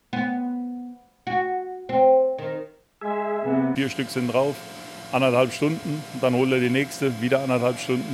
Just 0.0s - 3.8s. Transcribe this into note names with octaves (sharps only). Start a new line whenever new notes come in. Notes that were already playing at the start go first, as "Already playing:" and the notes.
B3
F#4
C4
D#3
G#3 G#4 E5
C3 B3